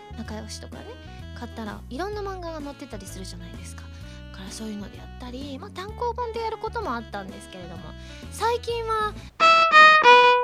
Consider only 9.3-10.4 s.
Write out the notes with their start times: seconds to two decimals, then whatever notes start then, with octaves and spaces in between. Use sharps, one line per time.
9.40 E5
9.73 D#5
10.04 B4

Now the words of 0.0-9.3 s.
仲良しとかね買ったらいろんな漫画が載ってたりするじゃないですか。だからそういうのでやったり、まあ、単行本でやることもあったんですけれども最近は